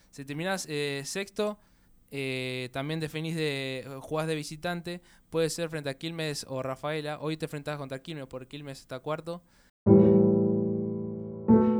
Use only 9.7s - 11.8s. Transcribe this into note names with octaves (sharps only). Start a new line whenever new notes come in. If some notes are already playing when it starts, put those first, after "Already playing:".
A2 E3 G3
G3
B2 A3